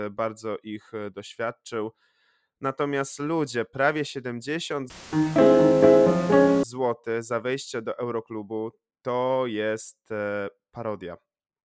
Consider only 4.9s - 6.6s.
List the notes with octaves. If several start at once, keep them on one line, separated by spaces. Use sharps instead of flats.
D#3
G#3 C4 E4
D#3
G#3 C4 E4
F3
G#3 C#4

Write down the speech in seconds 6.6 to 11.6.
zł za wejście do Euroklubu to jest parodia.